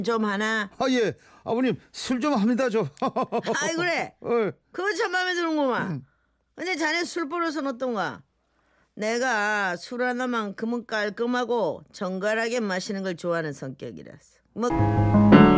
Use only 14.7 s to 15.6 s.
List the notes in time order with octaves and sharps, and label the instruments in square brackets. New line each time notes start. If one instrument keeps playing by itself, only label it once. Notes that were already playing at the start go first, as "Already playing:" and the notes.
Already playing: [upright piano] C#3 E3
[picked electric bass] G#2
G#2
G#3
[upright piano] D3 F#3 [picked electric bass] A3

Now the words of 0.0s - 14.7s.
좀 하나. 아, 예. 아버님, 술좀 합니다, 저. 아이 그래. 어, 그거 참 마음에 드는구만. 근데 자네 술 버릇은 어떤가? 내가 술 하나만큼은 깔끔하고 정갈하게 마시는 걸 좋아하는 성격이라서. 뭐